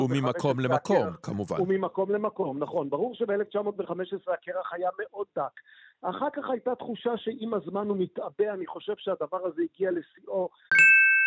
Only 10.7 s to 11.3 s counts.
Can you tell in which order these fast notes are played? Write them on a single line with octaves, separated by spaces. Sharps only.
G6 C#7 E7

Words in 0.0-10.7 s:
וממקום למקום, הקרח, כמובן. וממקום למקום, נכון. ברור שב-1915 הקרח היה מאוד דק. אחר כך הייתה תחושה שעם הזמן הוא מתעבה, אני חושב שהדבר הזה הגיע לשיאו